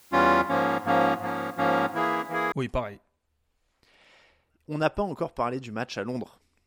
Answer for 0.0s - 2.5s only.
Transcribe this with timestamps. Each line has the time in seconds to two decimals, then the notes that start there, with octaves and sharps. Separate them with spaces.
0.12 E2 E3 G3 C#4 F4
0.48 G#2 F3 A#3 C#4
0.85 G#2 F3 A#3 C#4
1.20 G#2 F3 A#3 C#4
1.57 G#2 F3 A#3 C#4
1.94 E3 A#3 E4 G#4
2.29 E3 A#3 E4 G#4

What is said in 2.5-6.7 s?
Oui, pareil. On n'a pas encore parlé du match à Londres.